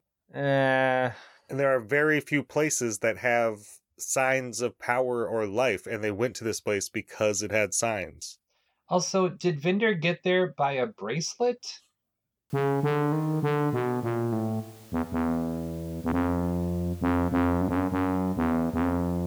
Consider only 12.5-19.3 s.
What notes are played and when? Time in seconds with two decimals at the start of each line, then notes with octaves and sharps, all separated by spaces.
12.53 C#3
12.83 D3
13.12 D#3
13.43 D3
13.73 B2
14.03 A#2
14.32 A2
14.92 E2
15.12 E2
16.04 E2
16.12 F2
17.01 F2
17.32 F2
17.61 F#2
17.68 F2
17.76 F#2
17.92 F#2
18.36 E2
18.73 E2
18.81 F2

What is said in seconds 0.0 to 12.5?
eh, And there are very few places that have signs of power or life, and they went to this place because it had signs. Also, did Vinder get there by a bracelet?